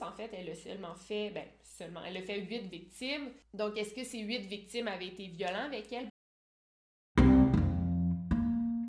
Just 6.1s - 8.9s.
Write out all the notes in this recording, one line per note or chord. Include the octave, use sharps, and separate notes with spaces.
C2 C4
F2 F3
A#3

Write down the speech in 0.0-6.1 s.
En fait, elle a seulement fait, ben seulement, elle a fait huit victimes. Donc, est-ce que ces huit victimes avaient été violents avec elle?